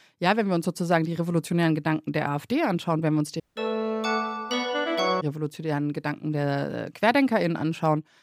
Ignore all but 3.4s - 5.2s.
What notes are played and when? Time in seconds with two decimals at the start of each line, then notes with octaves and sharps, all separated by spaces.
3.57 A3 B4 D5 A5 E6
4.04 F#5 A5 D6 F#6
4.50 B3 B4 D5 F#5 B5
4.74 D4
4.86 E4
4.97 F#3 B4 F#5 C#6